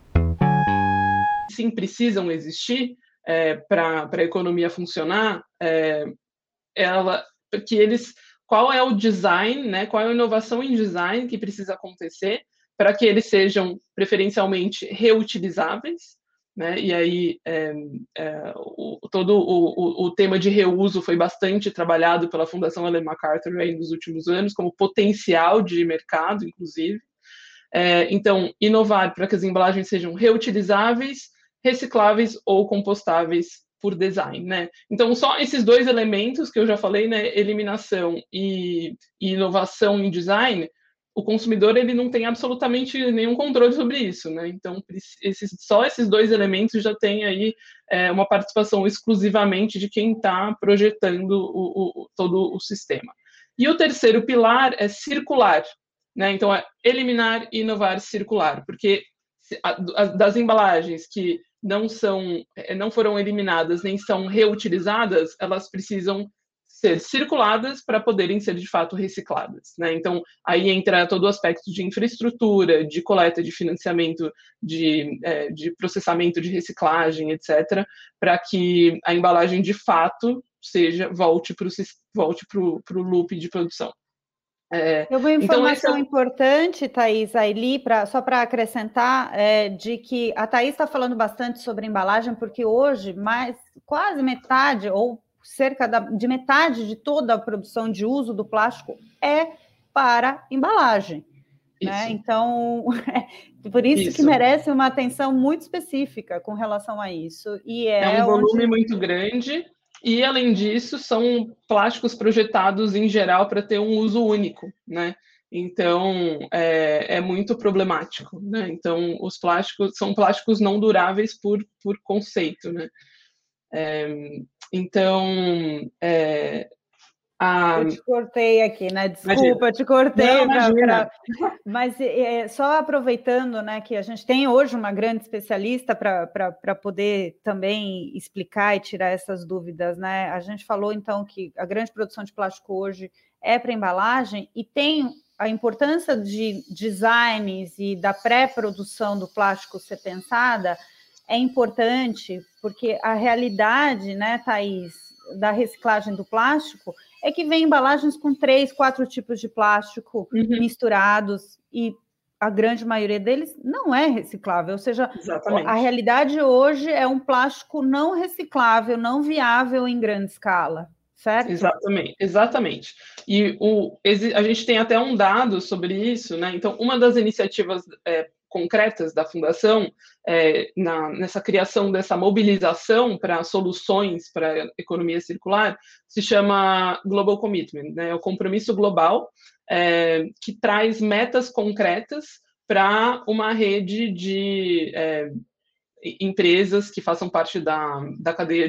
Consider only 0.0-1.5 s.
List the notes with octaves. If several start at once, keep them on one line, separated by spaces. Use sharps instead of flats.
E2
D3 F#3 G#5
G2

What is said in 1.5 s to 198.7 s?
sim precisam existir, é, para a economia funcionar, é, ela, que eles, qual é o design, né, qual é a inovação em design que precisa acontecer para que eles sejam preferencialmente reutilizáveis, né, e aí é, é, o, todo o, o, o, tema de reuso foi bastante trabalhado pela Fundação Ellen MacArthur aí nos últimos anos, como potencial de mercado, inclusive. É, então, inovar para que as embalagens sejam reutilizáveis, recicláveis ou compostáveis por design, né? Então, só esses dois elementos que eu já falei, né, eliminação e, e, inovação em design, o consumidor ele não tem absolutamente nenhum controle sobre isso, né? Então, esses, só esses dois elementos já tem aí é, uma participação exclusivamente de quem está projetando o, o, todo o sistema. E o terceiro pilar é circular, né? Então, é eliminar e inovar circular, porque das embalagens que não são, eh, não foram eliminadas nem são reutilizadas, elas precisam ser circuladas para poderem ser de fato recicladas, né? Então aí entra todo o aspecto de infraestrutura, de coleta de financiamento, de, é, de processamento de reciclagem, etc., para que a embalagem de fato seja volte para o volte pro loop de produção. É, Eu uma então, informação então, importante, Thaís, aí, pra, só para acrescentar, é, de que a Thaís está falando bastante sobre embalagem, porque hoje mais quase metade, ou cerca da, de metade de toda a produção de uso do plástico é para embalagem. Né? Então, por isso, isso, que merece uma atenção muito específica com relação a isso. E é, é um volume onde... muito grande e, além disso, são plásticos projetados em geral para ter um uso único, né? Então, é, é, muito problemático, né? Então, os plásticos são plásticos não duráveis por, por conceito, né? É, então, é, ah, eu te cortei aqui, né? Desculpa, eu te cortei. Não, pra, pra... Mas é, só aproveitando, né, que a gente tem hoje uma grande especialista para poder também explicar e tirar essas dúvidas, né? A gente falou então que a grande produção de plástico hoje é para embalagem e tem a importância de designs e da pré-produção do plástico ser pensada é importante, porque a realidade, né, Thaís, da reciclagem do plástico é que vem embalagens com três, quatro tipos de plástico uhum. misturados e a grande maioria deles não é reciclável, ou seja, Exatamente. a realidade hoje é um plástico não reciclável, não viável em grande escala, certo? Exatamente, exatamente. E o, a gente tem até um dado sobre isso, né? Então, uma das iniciativas é, concretas da fundação é, na, nessa criação dessa mobilização para soluções para economia circular se chama Global Commitment, né, é o compromisso global é, que traz metas concretas para uma rede de é, empresas que façam parte da, da cadeia